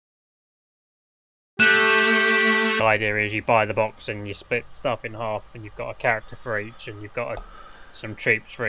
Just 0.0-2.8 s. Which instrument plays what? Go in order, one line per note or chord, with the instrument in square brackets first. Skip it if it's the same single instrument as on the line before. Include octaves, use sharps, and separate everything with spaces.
[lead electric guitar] A3 [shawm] G4 [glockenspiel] F#6 E7